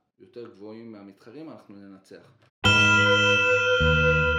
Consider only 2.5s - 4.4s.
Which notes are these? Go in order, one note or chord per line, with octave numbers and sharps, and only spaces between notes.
G#2 G#3 B4 F6 E7 G7
D#2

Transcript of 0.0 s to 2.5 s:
יותר גבוהים מהמתחרים, אנחנו ננצח.